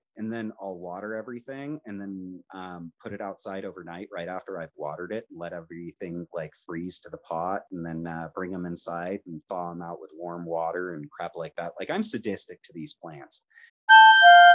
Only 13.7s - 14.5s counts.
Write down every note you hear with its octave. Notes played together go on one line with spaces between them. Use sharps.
A5 G6
F5